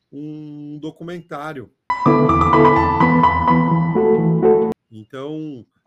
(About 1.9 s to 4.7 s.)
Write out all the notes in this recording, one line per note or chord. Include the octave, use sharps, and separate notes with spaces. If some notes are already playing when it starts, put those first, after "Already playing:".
Already playing: B5
D3 B3 E4 A4 D6
E2 D6
D6
D3 B3 E4 A4 B5
B5
E2 A5
E3 B3 B5
E2 B5
E3 B3 B5
E3
A3 F#4 A4
E3
A3 F#4 A4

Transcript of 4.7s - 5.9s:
Então,